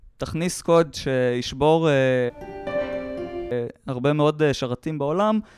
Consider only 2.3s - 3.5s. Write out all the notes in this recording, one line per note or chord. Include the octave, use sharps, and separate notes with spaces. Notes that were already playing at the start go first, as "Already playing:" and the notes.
Already playing: D4
G4
C4 D5
D5
F4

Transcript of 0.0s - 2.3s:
תכניס קוד שישבור אה,